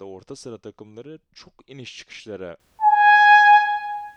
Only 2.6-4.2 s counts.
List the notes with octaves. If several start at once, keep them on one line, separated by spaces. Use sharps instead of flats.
G#5